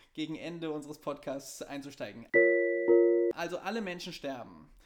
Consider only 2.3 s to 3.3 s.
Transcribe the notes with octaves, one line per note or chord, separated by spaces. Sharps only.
F4 A#4 C#5 B6
F4 A#4 C#5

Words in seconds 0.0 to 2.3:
gegen Ende unseres Podcasts einzusteigen.